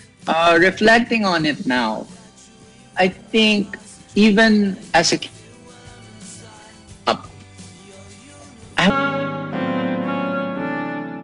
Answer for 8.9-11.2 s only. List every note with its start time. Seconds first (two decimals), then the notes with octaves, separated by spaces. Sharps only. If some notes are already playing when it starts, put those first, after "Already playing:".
Already playing: G#2 D#3 G3 B3 C#4
9.52 A2 F#3 B3 C4 D4 F4
10.04 C#4
10.56 C3 E3 A3 D4